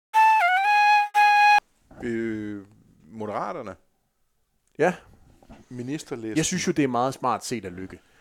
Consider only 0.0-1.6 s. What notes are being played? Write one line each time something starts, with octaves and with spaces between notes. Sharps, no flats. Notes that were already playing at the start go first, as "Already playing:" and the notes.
A5
F5
F#5
G5
G#5
G#5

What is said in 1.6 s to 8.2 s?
Øh, Moderaterne, Ja, ministerliste. jeg synes jo, det er meget smart set af Lykke.